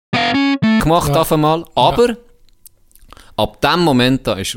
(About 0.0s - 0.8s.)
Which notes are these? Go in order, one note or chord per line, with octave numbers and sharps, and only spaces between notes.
B3 F5
C#4
A3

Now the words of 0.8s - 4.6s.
gemacht Ja. auf einmal. Aber ab dem Moment da ist